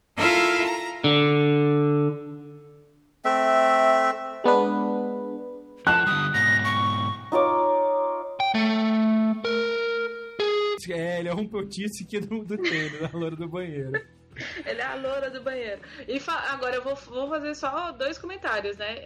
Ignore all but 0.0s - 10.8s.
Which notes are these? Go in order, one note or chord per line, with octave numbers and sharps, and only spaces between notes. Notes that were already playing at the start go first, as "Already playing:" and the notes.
E4 F4 A4 A#4 E5 F5
A#5
D3
A3 C4 E5
G#3 B3 D4 B4
F3 A5 F#6
D3 G3 D#6
G#2 B2 A#6
C#6
D#4 F4 C#5 D6
G5
A3
A#4
G#4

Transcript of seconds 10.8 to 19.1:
É, ele é um potíssico do, do tênis, a loura do banheiro. Ele é a loura do banheiro. E agora eu vou, vou fazer só dois comentários, né?